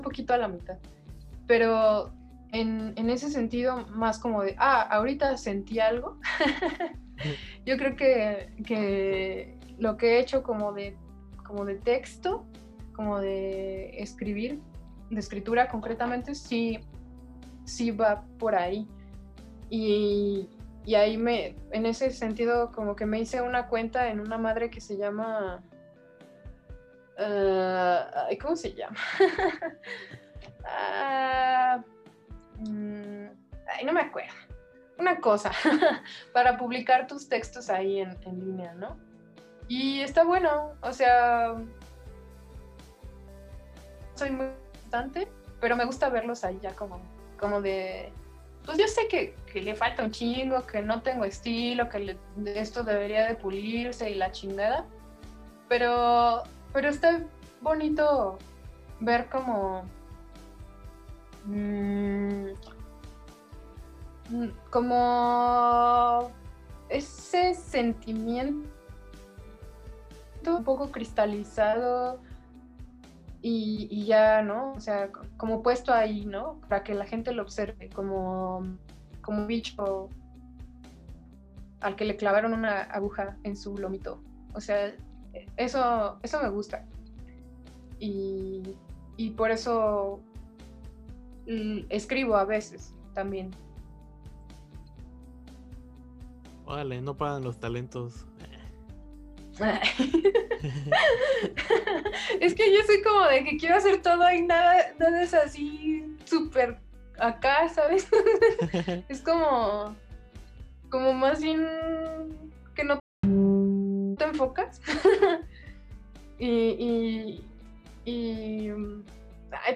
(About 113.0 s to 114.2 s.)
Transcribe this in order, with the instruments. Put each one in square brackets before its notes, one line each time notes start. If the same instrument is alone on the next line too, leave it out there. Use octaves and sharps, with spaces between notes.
[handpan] G3